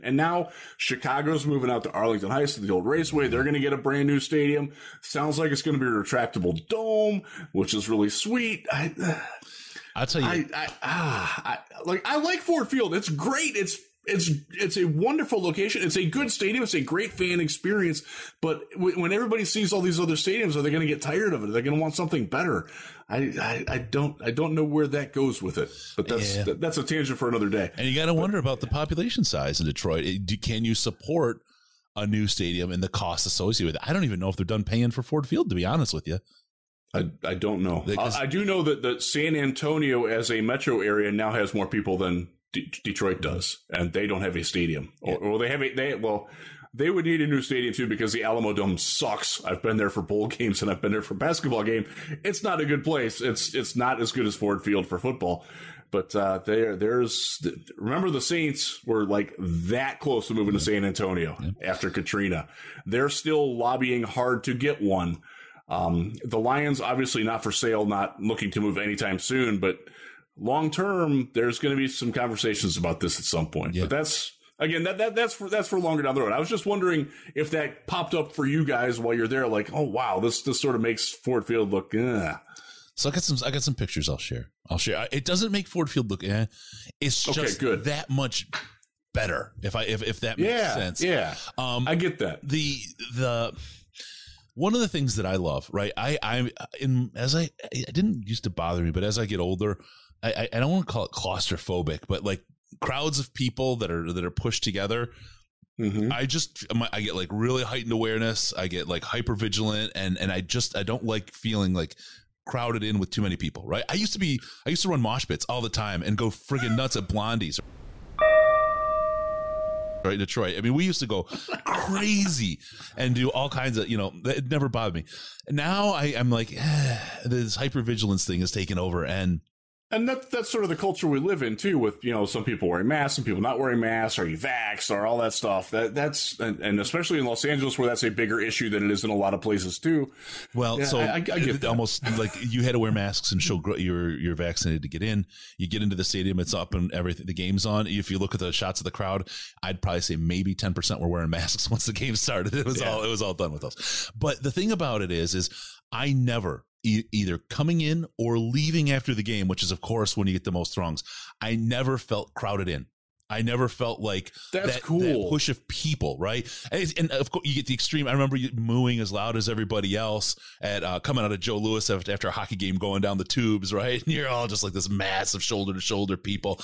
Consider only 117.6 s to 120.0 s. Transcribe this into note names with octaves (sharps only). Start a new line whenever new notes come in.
D#5 D6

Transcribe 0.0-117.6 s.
And now Chicago's moving out to Arlington Heights to the old raceway. They're going to get a brand new stadium. Sounds like it's going to be a retractable dome, which is really sweet. I, I'll tell you. I, I, ah, I, like, I like Ford Field. It's great. It's, it's, it's a wonderful location. It's a good stadium. It's a great fan experience. But w- when everybody sees all these other stadiums, are they going to get tired of it? Are they going to want something better? I, I, I don't, I don't know where that goes with it, but that's, Yeah. that- that's a tangent for another day. And you got to wonder about the population size in Detroit. It- Can you support a new stadium and the costs associated with it? I don't even know if they're done paying for Ford Field, to be honest with you. I, I don't know. I, I do know that, that San Antonio as a metro area now has more people than D- Detroit does, and they don't have a stadium. Or, or they have a, they, well, they would need a new stadium too because the Alamo Dome sucks. I've been there for bowl games and I've been there for basketball game. It's not a good place. It's, it's not as good as Ford Field for football. But, uh, there, there's, remember the Saints were like that close to moving to San Antonio after Katrina. They're still lobbying hard to get one. Um, the Lions obviously not for sale, not looking to move anytime soon, but long term, there's going to be some conversations about this at some point. Yeah. But that's again, that, that that's for that's for longer down the road. I was just wondering if that popped up for you guys while you're there, like, oh wow, this this sort of makes Ford Field look. Eh. So I got some I got some pictures I'll share. I'll share. It doesn't make Ford Field look eh. It's Okay, just good. that much better. If I if if that makes Yeah, sense. yeah, Um, I get that. the the one of the things that I love, right? I I in as I it didn't used to bother me, but as I get older, I I, don't want to call it claustrophobic, but like crowds of people that are that are pushed together. Mhm. I just I get like really heightened awareness. I get like hyper vigilant, and and I just I don't like feeling like crowded in with too many people. Right? I used to be I used to run mosh pits all the time and go friggin' nuts at Blondies.